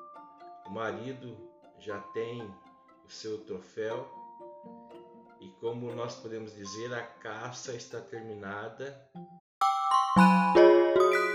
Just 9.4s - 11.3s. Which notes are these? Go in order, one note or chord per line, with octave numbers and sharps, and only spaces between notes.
G5 D6 E6
C6 C#6
F#3 G#5 B5 F#6 D#7
F4 G#4 C#5 D#5
F#4 D#6
F#6 B6 D7